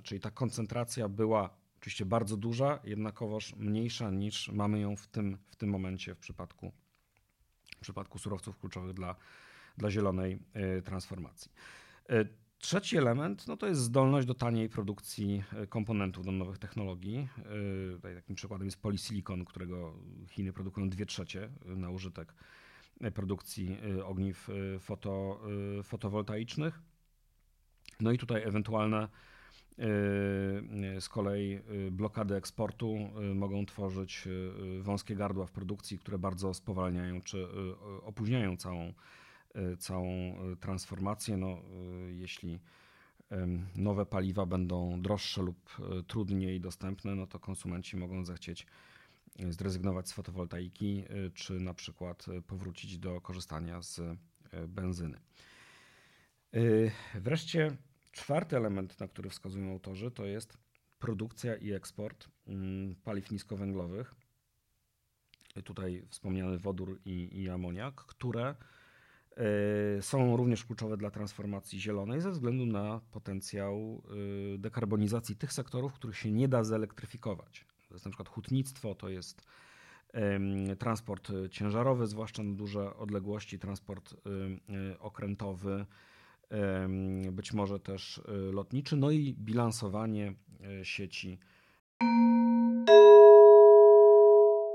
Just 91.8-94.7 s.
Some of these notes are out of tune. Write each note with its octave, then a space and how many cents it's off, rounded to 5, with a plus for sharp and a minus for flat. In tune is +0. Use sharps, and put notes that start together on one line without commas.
A#3 +5 C5 -25
G#4 +0 E5 +0 B5 -25